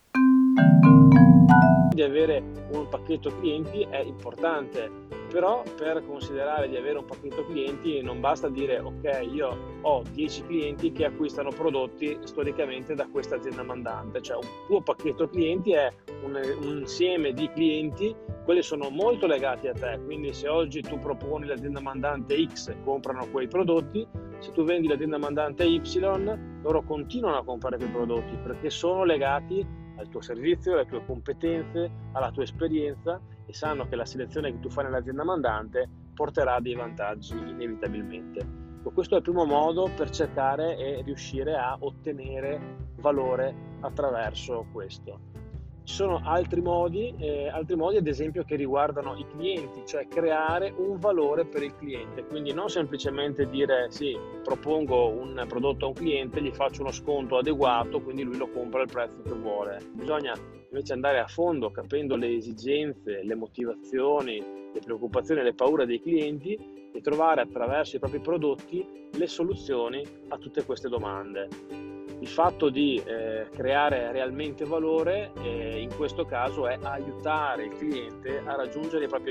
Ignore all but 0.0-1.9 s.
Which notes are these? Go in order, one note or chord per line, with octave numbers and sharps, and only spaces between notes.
C4 G6
D3 E3 G3 A#3
D2 A#2 D3 C4
F3 G3 B3
F#5 A5 B5 F#6
E5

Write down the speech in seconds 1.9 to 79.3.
di avere un pacchetto clienti è importante, però per considerare di avere un pacchetto clienti non basta dire ok, io ho 10 clienti che acquistano prodotti storicamente da questa azienda mandante, cioè un tuo pacchetto clienti è un, un insieme di clienti quelli sono molto legati a te, quindi se oggi tu proponi l'azienda mandante X, comprano quei prodotti, se tu vendi l'azienda mandante Y, loro continuano a comprare quei prodotti perché sono legati al tuo servizio, alle tue competenze, alla tua esperienza e sanno che la selezione che tu fai nell'azienda mandante porterà dei vantaggi inevitabilmente. Questo è il primo modo per cercare e riuscire a ottenere valore attraverso questo. Ci sono altri modi, eh, altri modi, ad esempio, che riguardano i clienti, cioè creare un valore per il cliente. Quindi non semplicemente dire sì, propongo un prodotto a un cliente, gli faccio uno sconto adeguato, quindi lui lo compra al prezzo che vuole. Bisogna invece andare a fondo capendo le esigenze, le motivazioni, le preoccupazioni le paure dei clienti e trovare attraverso i propri prodotti le soluzioni a tutte queste domande il fatto di eh, creare realmente valore eh, in questo caso è aiutare il cliente a raggiungere i propri